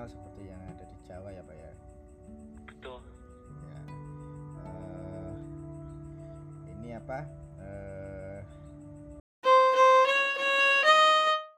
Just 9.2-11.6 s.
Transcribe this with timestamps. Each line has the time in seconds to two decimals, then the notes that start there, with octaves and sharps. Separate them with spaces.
9.44 C5
9.75 C5
10.07 C#5
10.38 C#5
10.85 D#5